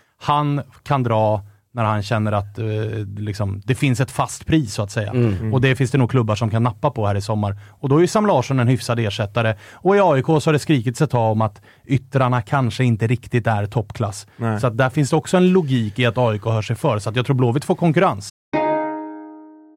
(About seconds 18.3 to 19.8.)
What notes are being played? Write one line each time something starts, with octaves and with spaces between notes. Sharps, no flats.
D#4 G#4 F5